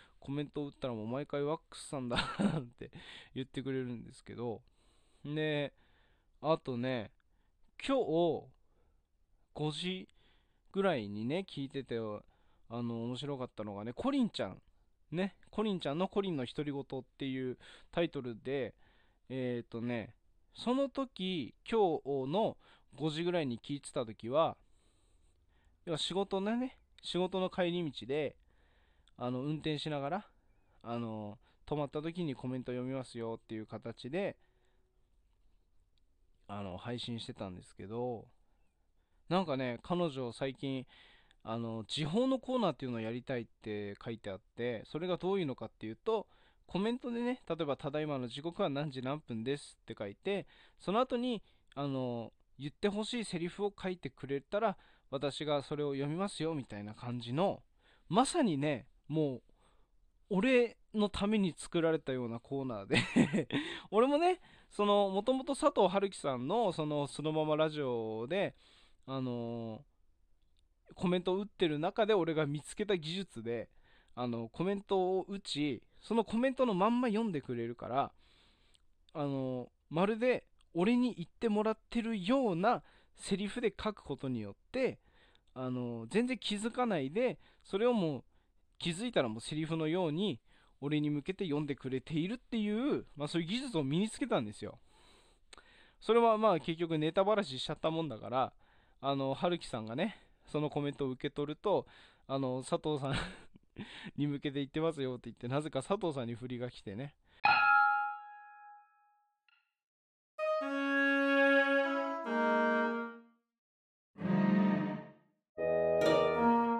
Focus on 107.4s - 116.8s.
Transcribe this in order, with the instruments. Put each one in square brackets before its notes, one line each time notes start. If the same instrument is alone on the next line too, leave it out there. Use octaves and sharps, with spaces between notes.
[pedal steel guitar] G#5 E6 F6
[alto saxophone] D#5
[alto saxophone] C#4 [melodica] C#5
[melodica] E4
[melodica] G#3 D#4 [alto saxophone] A#3
[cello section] D3 F3 G3 A3 D#4
[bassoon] E2 [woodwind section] D#5
[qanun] A#4 D5
[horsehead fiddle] A#3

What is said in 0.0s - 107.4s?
コメントを打ったらもう毎回ワックスさんだって言ってくれるんですけど。であとね今日 5時 ぐらいにね聞いててあの面白かったのがねコリンちゃんね。コリンちゃんのコリンの独り言っていうタイトルでえっ、ー、とねその時今日の 5時ぐらいに聞いてた時は 要は仕事のね、仕事の帰り道で、あの、運転しながら、あの、止まった時にコメント読みますよっていう形で、あの、配信してたんですけど、なんかね、彼女最近、あの、時報のコーナーっていうのをやりたいって書いてあって、それがどういうのかっていうと、コメントでね、例えば、ただいまの時刻は何時何分ですって書いて、その後に、あの、言ってほしいセリフを書いてくれたら、私がそれを読みますよみたいな感じのまさにねもう俺のために作られたようなコーナーで。俺もねそのもともと佐藤春樹さんのそのそのままラジオであのー、コメントを打ってる中で俺が見つけた技術であのコメントを打ちそのコメントのまんま読んでくれるからあのー、まるで俺に言ってもらってるようなセリフで書くことによってあの全然気づかないでそれをもう気づいたらもうセリフのように俺に向けて読んでくれているっていう、まあ、そういう技術を身につけたんですよ。それはまあ結局ネタばらししちゃったもんだからあの春樹さんがねそのコメントを受け取るとあの佐藤さんに向けて言ってますよって言ってなぜか佐藤さんに振りが来てね